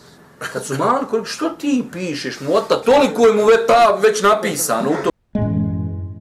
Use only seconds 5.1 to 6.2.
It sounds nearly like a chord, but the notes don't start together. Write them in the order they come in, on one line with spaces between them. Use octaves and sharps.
G#3 A2 F#2 E3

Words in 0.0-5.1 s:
Kad su mali, koliko, što ti pišeš Muwatta, toliko je Muwatta već napisano u to